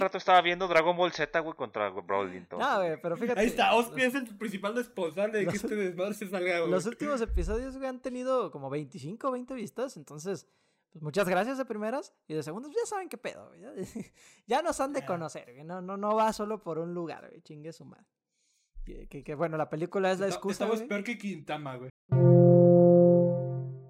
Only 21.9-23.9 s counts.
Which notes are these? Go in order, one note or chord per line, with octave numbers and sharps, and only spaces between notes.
C3 F3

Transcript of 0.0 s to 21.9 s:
rato estaba viendo Dragon Ball Z, güey, contra Broly. entonces, No, güey, pero fíjate. Ahí está, Oscar los- es el principal responsable de que los- este desmadre se salga, güey. Los últimos episodios, güey, han tenido como 25 o 20 vistas, entonces, pues muchas gracias de primeras y de segundas, ya saben qué pedo. Ya, ya nos han de conocer. No, no, no va solo por un lugar, güey. Chingue su madre. Que, que, que, bueno, la película es la excusa. Estamos güey. peor que Quintama, güey.